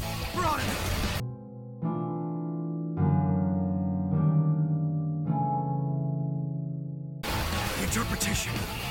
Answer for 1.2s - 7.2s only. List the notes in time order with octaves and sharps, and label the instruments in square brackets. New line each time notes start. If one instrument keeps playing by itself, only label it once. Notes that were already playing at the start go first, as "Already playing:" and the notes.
Already playing: [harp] B2 G#3 C4
E3 A3 D4 F4
F#2 D3 F#3 A#3
D#3 G3 A#3 D4
C#3 E3 A3 C#4